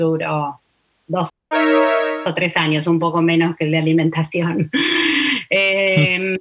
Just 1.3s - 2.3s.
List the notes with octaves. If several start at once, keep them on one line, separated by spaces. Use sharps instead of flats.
D#4 A#4 C#5 E5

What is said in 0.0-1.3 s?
duró dos